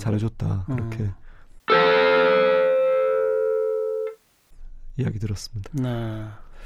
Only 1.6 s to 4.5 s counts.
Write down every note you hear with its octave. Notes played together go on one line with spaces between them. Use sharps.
A4 C5 A5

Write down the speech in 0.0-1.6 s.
잘해줬다 그렇게 음.